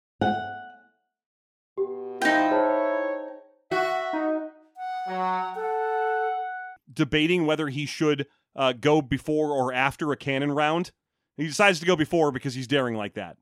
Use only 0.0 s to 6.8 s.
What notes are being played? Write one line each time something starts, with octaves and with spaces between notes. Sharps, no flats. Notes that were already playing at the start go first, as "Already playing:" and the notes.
F#5
B2 G4
F3 D#4 E4 G5
G#4 C5 C#5 A5
F#4 E5
D#4
F#5
F#3
A4 F#5